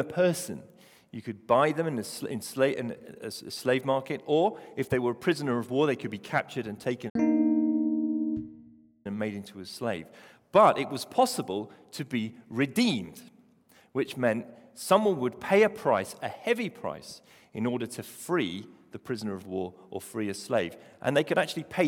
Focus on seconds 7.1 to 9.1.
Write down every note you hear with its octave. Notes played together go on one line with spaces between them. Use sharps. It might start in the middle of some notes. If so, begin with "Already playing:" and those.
A#3 D4 D#4